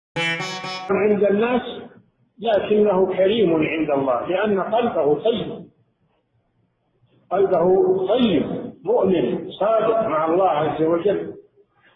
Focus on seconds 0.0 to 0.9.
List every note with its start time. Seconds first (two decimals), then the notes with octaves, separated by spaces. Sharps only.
0.16 E3
0.40 F#3
0.64 F#3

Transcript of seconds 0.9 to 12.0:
عند الناس لكنه كريم عند الله لأن قلبه طيب. قلبه طيب مؤمن صادق مع الله عز وجل.